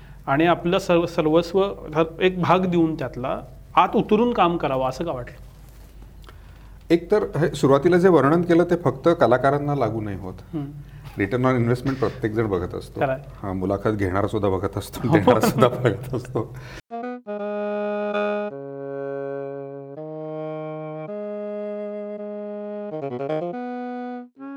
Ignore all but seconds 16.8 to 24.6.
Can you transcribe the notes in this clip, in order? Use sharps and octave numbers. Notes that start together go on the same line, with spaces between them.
A#3
B3
G#3
G#3
G#3
C#3
D#3
G#3
G#3
D#3
C#3
B2
C#3
D#3
F3
B3
C#4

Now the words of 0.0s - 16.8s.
आणि आपलं सर्व सर्वस्व एक भाग देऊन त्यातला आत उतरून काम करावं असं का वाटलं? एक तर हे सुरुवातीला जे वर्णन केलं ते फक्त कलाकारांना लागू नाही होत. रिटर्न ऑन इन्व्हेस्टमेंट प्रत्येक जण बघत असतो. हा मुलाखत घेणारा सुद्धा बघत असतो देणारा सुद्धा बघत असतो.